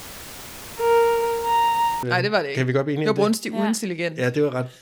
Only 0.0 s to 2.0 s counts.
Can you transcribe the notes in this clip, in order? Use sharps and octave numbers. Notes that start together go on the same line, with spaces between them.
A#4
A#5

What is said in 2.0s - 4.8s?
Vel? nej, det var det ikke. Kan vi godt blive Det enige var det? brunstig Ja. uintelligent. Ja, det var ret